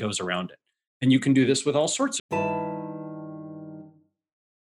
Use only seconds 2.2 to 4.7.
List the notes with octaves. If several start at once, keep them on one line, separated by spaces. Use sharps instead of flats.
G2 D#3 E4 B4 A5